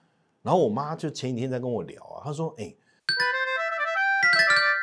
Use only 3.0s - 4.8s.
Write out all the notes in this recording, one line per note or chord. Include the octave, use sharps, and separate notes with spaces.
G6
B4 A6
C5
C5
E5
E5
D5
E5
G5
F5 B6
G6
E5 A6
D5 F6
G6
D5